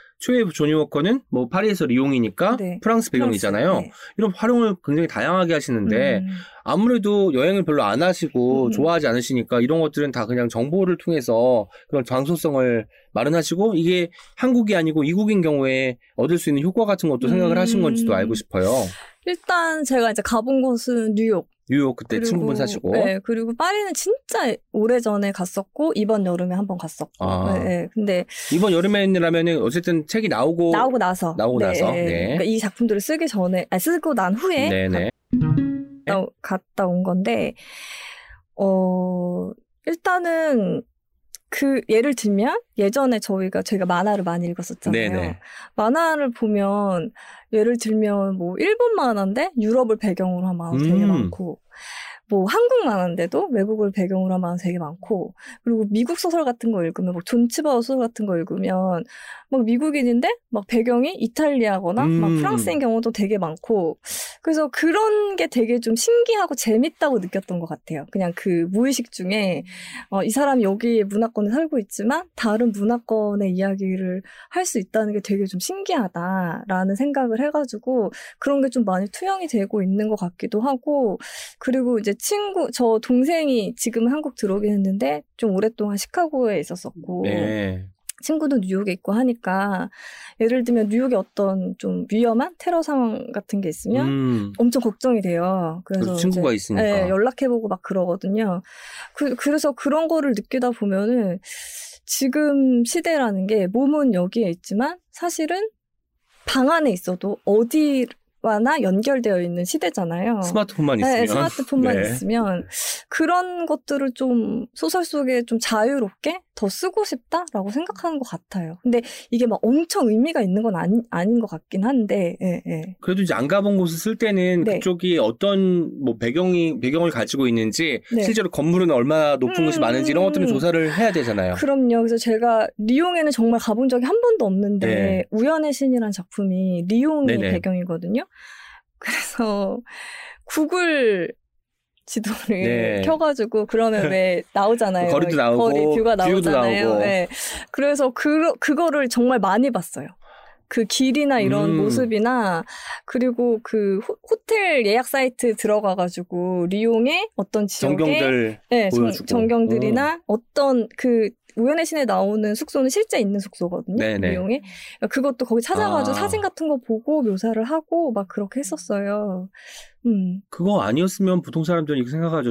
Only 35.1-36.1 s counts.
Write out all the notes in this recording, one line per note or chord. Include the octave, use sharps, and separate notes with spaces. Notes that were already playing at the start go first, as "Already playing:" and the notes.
B3
D#3
C3
C#4